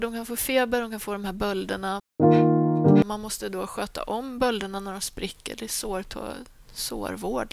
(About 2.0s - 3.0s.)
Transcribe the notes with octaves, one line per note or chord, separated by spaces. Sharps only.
D#3 A#3 F4
D3 G3 A#3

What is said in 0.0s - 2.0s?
De kan få feber, de kan få de här bölderna.